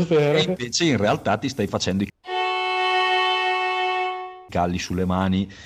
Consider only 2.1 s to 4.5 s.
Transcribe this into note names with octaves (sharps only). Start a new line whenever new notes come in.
F#4 A4